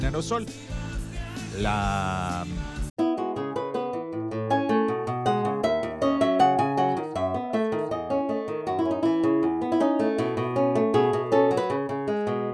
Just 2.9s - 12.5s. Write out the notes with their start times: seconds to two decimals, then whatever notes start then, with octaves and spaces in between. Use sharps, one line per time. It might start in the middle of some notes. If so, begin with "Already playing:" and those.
2.98 B3 E4
3.17 G#3 F#4
3.36 C#3 G#4
3.56 C#3 B4
3.74 B3 B4
3.93 E3
4.12 A2
4.31 A2
4.50 C#4 G#5
4.69 A3
4.88 B2
5.07 B2
5.26 G#3 F#5
5.45 C#3
5.63 D#2 E5
5.83 D#2
6.02 C#4 D#5
6.21 F#3 E5
6.39 C#3 F#5
6.59 C#3 G#5
6.77 F#3 F#5
6.97 D#3
7.15 F#2 E5
7.34 B3
7.53 A3 E5
7.72 D#3
7.91 E2 D#5
8.10 C#4
8.29 A3 D#5
8.48 D#3
8.67 F#2 F#4
8.79 E4
8.85 C#4
8.91 D#4
9.03 E3 E4
9.23 C#3
9.43 E2
9.61 B3
9.72 E4
9.80 C#4 D#4
9.99 A3
10.18 B2 E4
10.37 B2
10.56 C#4
10.75 A3
10.94 B2 G#4
11.13 B2
11.32 C#4 A4
11.51 F#3
11.57 B4
11.70 C#3
11.89 C#3
12.08 G#3
12.27 B2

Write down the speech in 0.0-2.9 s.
aerosol. La,